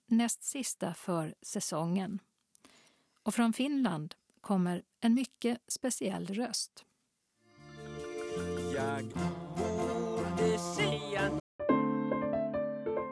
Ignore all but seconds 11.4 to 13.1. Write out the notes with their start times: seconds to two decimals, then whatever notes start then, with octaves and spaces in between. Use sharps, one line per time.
11.60 D5
11.69 D3 A3 C4 C5
12.12 C5
12.21 D5
12.33 E5
12.54 D5
12.86 A4
12.97 C5